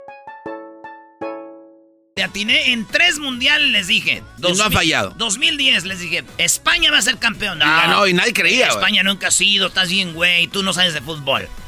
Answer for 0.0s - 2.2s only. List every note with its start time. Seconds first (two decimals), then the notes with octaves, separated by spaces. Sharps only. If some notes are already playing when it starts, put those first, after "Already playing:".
Already playing: C#5
0.08 G#5
0.27 A5
0.46 E4 A4 C#5 A5
0.84 A5
1.21 E4 A4 C#5 G#5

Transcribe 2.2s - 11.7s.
Le atiné en tres mundiales, les dije. Y no ha fallado. 2010 les dije, España va a ser campeón. No, Y ganó y nadie creía. España nunca ha sido, estás bien, güey, tú no sabes de fútbol.